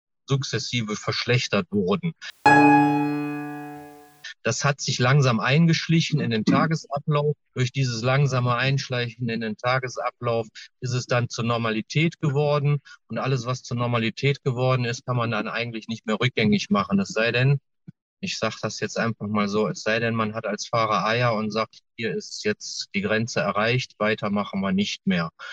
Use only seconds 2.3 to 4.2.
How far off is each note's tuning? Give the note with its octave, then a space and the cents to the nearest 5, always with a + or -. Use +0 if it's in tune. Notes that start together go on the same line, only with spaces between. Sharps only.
D3 +0 G#5 +5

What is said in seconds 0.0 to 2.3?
sukzessive verschlechtert wurden.